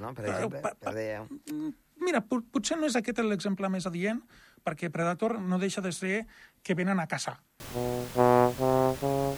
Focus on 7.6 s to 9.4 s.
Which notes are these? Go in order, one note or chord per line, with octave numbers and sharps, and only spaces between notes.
B2
B2
C3
C#3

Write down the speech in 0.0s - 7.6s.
no? Per exemple, per, per, per, Mira, potser no és aquest l'exemple més adient, perquè Predator no deixa de ser que venen a caçar